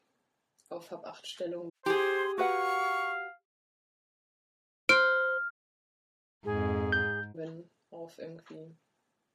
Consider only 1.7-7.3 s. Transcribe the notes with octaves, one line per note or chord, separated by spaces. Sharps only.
G4 G#4 C5 C6
F#4 B4 F5 F#5 C#6
C5 F6 D7
F2 G#2 G#4
G6